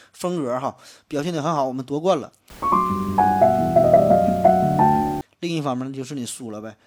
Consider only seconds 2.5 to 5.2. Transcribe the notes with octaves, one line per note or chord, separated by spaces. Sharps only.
C#6
F#3 C6 D6
G2
G2
F#5 G#5
G2
B2 E5 F#5
E2
B2 E5
D#5
G3 D5 E5
F#2 D#5 F5
F#2
F#3 E5 F#5
D3
D2 G5 A5
D3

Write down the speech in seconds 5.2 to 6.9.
另一方面，就是你输了呗。